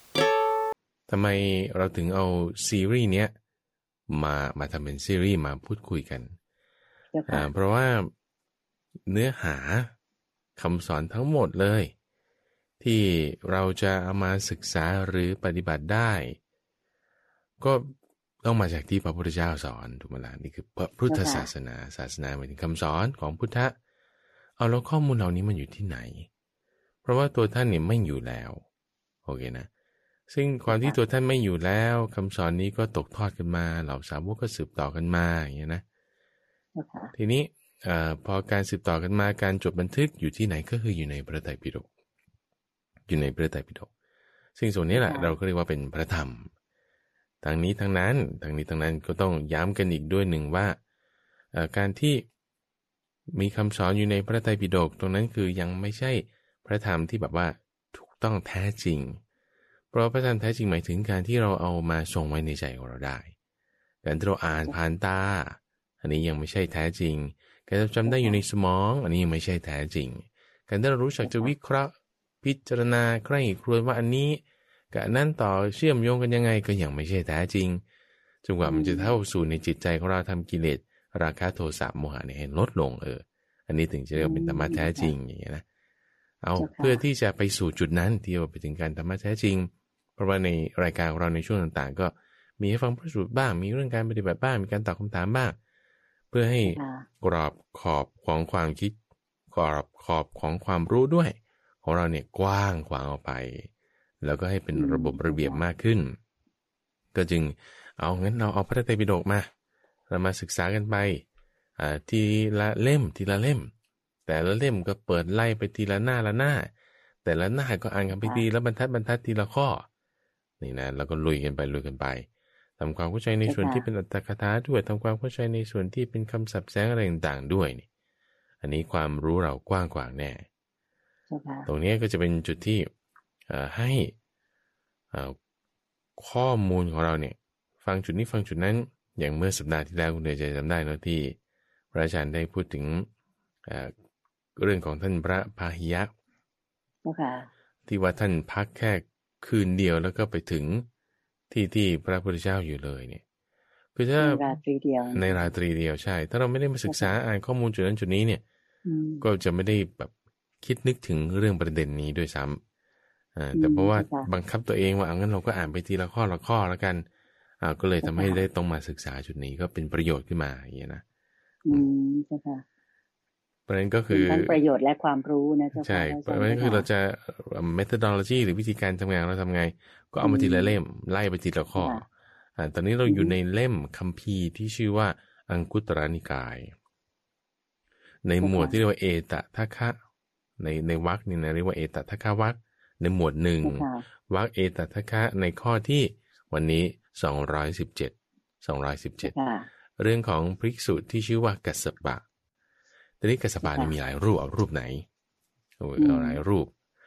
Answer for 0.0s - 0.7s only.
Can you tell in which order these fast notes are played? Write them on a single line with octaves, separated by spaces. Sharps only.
D6 C#5 A4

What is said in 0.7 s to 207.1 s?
ทำไมเราถึงเอาซีรีส์เนี้ยมามาทำเป็นซีรีส์มาพูดคุยกันเพราะว่าเนื้อหาคำสอนทั้งหมดเลยที่เราจะเอามาศึกษาหรือปฏิบัติได้ก็ต้องมาจากที่พระพุทธเจ้าสอนถูกไหมล่ะนี่คือพระพุทธศาสนาศาสนาหมายถึงคำสอนของพุทธะเอาแล้วข้อมูลเหล่านี้มันอยู่ที่ไหนเพราะว่าตัวท่านเนี่ยไม่อยู่แล้วโอเคนะซึ่งความที่ตัวท่านไม่อยู่แล้วคำสอนนี้ก็ตกทอดกันมาเหล่าสาวกก็สืบต่อกันมาอย่างเงี้ยนะทีนี้อพอการสืบต่อกันมาการจดบันทึกอยู่ที่ไหนก็คืออยู่ในพระไตรปิฎกอยู่ในพระไตรปิฎกซึ่งส่วนนี้แหละเราก็เรียกว่าเป็นพระธรรมทางนี้ทางนั้นทางนี้ทางนั้นก็ต้องย้ำกันอีกด้วยหนึ่งว่าการที่มีคำสอนอยู่ในพระไตรปิฎกตรงนั้นคือยังไม่ใช่พระธรรมที่แบบว่าถูกต้องแท้จริงเพราะพระธรรมแท้จริงหมายถึงการที่เราเอามาทรงไว้ในใจของเราได้การที่เราอ่านผ่านตาอันนี้ยังไม่ใช่แท้จริงการจำได้อยู่ในสมอง อันนี้ยังไม่ใช่แท้จริงการที่เรารู้จักจะวิเคราะห์พิจารณาใคร่ครวญว่าอันนี้กับนั่นต่อเชื่อมโยงกันยังไงก็ยังไม่ใช่แท้จริงจนกว่ามันจะเท่าสู่ในจิตใจของเราทำกิเลสราคะโทสะโมหะเนี่ยให้ลดลงเอออันนี้ถึงจะเรียกเป็นธรรมะแท้จริงอย่างเงี้ยนะเอาเพื่อที่จะไปสู่จุดนั้นที่เราไปถึงการธรรมะแท้จริงเพราะว่าในรายการของเราในช่วงต่างๆ ก็มีให้ฟังพระสูตรบ้าง มีเรื่องการปฏิบัติบ้างมีการตอบคาถามบ้างเพื่อให้กรอบขอบของความคิดกรอบขอบของความรู้ด้วยของเราเนี่ยกว้างขวางออกไปแล้วก็ให้เป็นระบบระเบียบมากขึ้นก็จึงเอางั้นเราเอาพระไตรปิฎกมาเรามาศึกษากันไปทีละเล่มทีละเล่มแต่ละเล่มก็เปิดไล่ไปทีละหน้าละหน้าแต่ละหน้าก็อ่านกันไปทีละบรรทัดบรรทัดทีละข้อนี่นะแล้วก็ลุยกันไปลุยกันไปทำความเข้าใจในส่วนที่เป็นอัตถกถาด้วยทำความเข้าใจในส่วนที่เป็นคำศัพท์แสงอะไรต่างๆด้วยนี่อันนี้ความรู้เรากว้างกว่าแน่ตรงนี้ก็จะเป็นจุดที่ให้ข้อมูลของเราเนี่ยฟังจุดนี้ฟังจุดนั้นอย่างเมื่อสัปดาห์ที่แล้วคุณเดชจำได้นะที่พระอาจารย์ได้พูดถึงเรื่องของท่านพระพาหิยะที่ว่าท่านพักแค่คืนเดียวแล้วก็ไปถึงที่ที่พระพุทธเจ้าอยู่เลยเนี่ยคือถ้าในราตรีเดียวในราตรีเดียวใช่ ถ้าเราไม่ได้มาศึกษาอ่านข้อมูลจุดนั้นจุดนี้เนี่ยก็จะไม่ได้แบบคิดนึกถึงเรื่องประเด็นนี้ด้วยซ้ำแต่เพราะว่าบังคับตัวเองว่างั้นเราก็อ่านไปทีละข้อละข้อแล้วกันอ่าก็เลยทำให้ได้ต้องมาศึกษาจุดนี้ก็เป็นประโยชน์ขึ้นมาอย่างนี้นะอืมใช่ค่ะเพราะนั้นก็คือทั้งประโยชน์และความรู้นะเจ้าค่ะใช่พเพระราะอาจารย์ฉะนั้นคือเราจะ methodology หรือวิธีการทำงานเราทำไง ก็เอามาทีละเล่ม ไล่ไปทีละข้อค่ะอ่าตอนนี้เราอยู่ในเล่มคัมภีร์ที่ชื่อว่าอังคุตรนิกายในหมวดที่เรียกว่าเอตทัคคะในในวรรคนี่นะเรียกว่าเอตทัคคะวรรคในหมวดหนึ่งเจ้าค่ะวรรคเอตทัคคะในข้อที่วันนี้สองร้อยสิบเจ็ดสองร้อยสิบเจ็ดค่ะเรื่องของภิกษุที่ชื่อว่ากัสสปะทีนี้กัสสปะเนี่ยค่ะมีหลายรูปเอารูปไหนโอ้ยอืมเอาหลายรูป